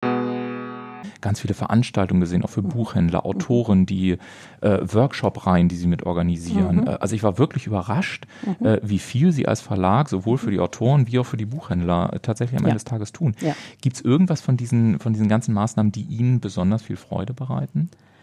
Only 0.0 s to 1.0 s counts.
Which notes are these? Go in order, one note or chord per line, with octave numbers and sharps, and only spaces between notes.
B2 G#3 B3